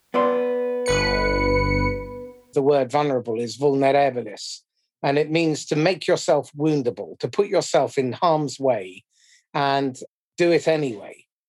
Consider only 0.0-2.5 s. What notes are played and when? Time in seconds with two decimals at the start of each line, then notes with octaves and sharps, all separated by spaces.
0.14 B3 D5 C6
0.86 G1 B4 C#7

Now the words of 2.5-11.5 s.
the word vulnerable is vulnerabilis. And it means to make yourself woundable, to put yourself in harm's way and do it anyway.